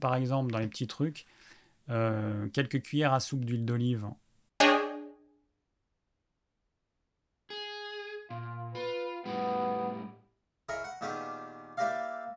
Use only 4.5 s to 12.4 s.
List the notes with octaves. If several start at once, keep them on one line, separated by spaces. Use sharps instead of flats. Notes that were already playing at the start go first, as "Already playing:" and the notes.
D4 G#4 C#5 D#5 G5 G#5
G#4
A#2 F4
F4 B4
A2 G3 B3
E4 G#4 A#4 C#5 D#5
F#5
A#2 D#3 B3 C#4 G4 G#4
A#3 E4 G4 D5 D#5 F5